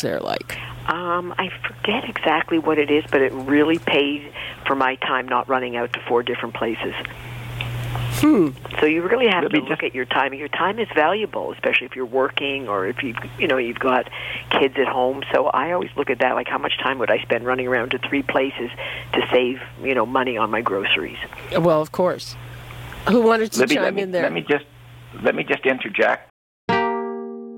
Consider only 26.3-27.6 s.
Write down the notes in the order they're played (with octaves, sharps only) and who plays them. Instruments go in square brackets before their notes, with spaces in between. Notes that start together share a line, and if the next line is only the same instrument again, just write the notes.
[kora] A#3 G4